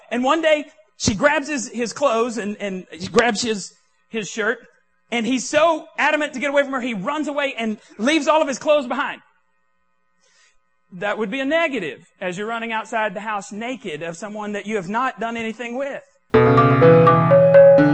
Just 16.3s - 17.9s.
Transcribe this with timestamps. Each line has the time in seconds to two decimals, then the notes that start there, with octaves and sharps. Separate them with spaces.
16.34 B2 A4
16.46 C#3
16.57 C#3 D6
16.71 C#3
16.81 E3 B4
17.06 E3 D6
17.31 C#5
17.54 C#5
17.78 D3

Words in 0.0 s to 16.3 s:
And one day she grabs his, his clothes and, and grabs his, his shirt. And he's so adamant to get away from her, he runs away and leaves all of his clothes behind that would be a negative as you're running outside the house naked of someone that you have not done anything with.